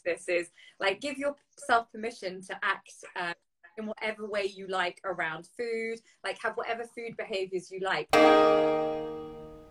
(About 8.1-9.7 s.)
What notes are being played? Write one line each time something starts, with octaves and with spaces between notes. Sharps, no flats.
D#3 A#3 G#4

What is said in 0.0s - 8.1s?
this is like, give yourself permission to act. Uh, in whatever way you like around food like have whatever food behaviors you like.